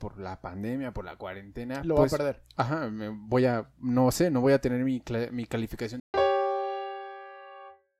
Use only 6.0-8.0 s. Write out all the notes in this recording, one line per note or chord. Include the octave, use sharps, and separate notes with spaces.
G4 C#5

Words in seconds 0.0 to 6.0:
por la pandemia, por la cuarentena, Lo pues, va a perder. Ajá, me voy a, no sé, no voy a tener mi, mi calificación